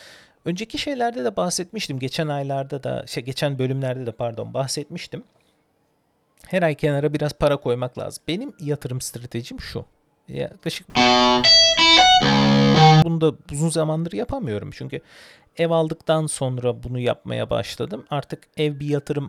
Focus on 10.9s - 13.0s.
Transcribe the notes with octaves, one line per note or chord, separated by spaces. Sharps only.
B2
E5
E4
F#5
C#2
D#3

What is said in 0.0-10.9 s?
Önceki şeylerde de bahsetmiştim. Geçen aylarda da, şey, geçen bölümlerde de pardon bahsetmiştim. Her ay kenara biraz para koymak lazım. Benim yatırım stratejim şu. Yaklaşık